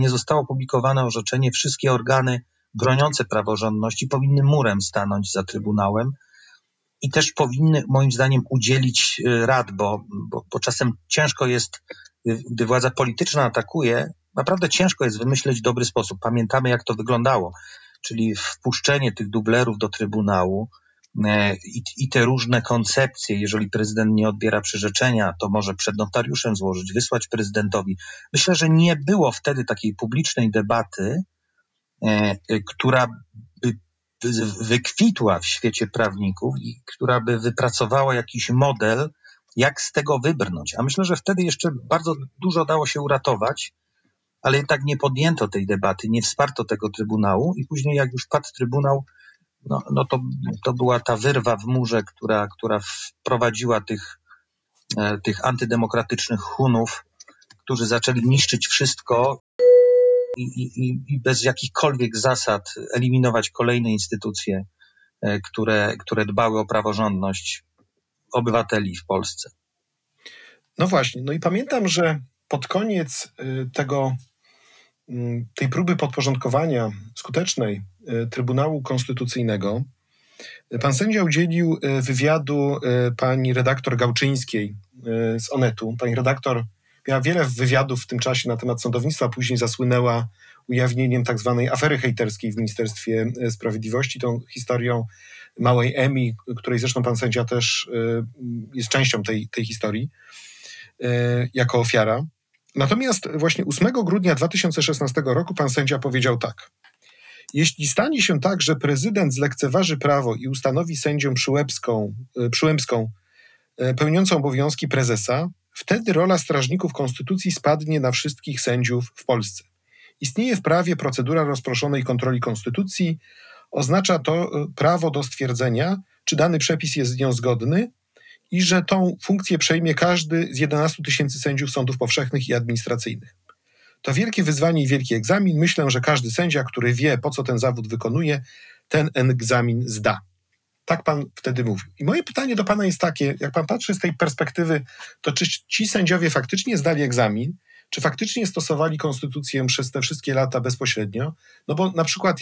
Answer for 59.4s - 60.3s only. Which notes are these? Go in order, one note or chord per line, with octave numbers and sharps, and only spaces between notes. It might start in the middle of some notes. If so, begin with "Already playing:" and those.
B4